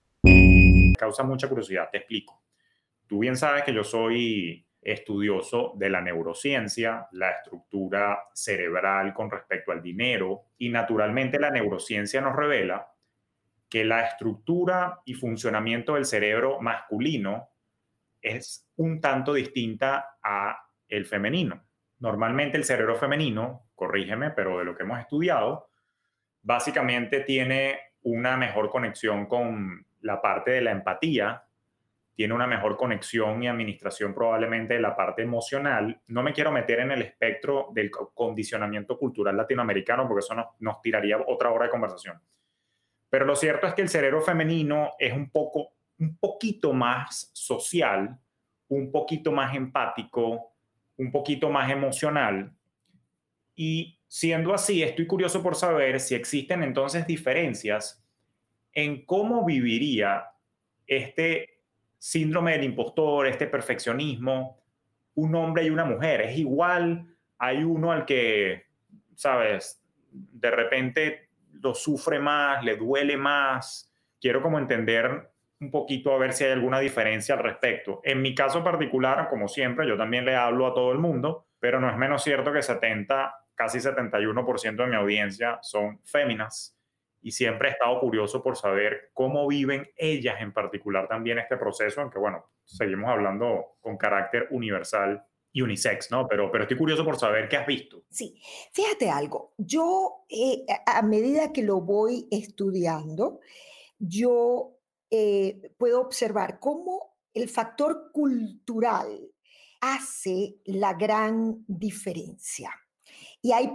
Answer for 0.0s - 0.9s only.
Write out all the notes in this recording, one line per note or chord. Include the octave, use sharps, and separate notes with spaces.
A#1 F#2 D#7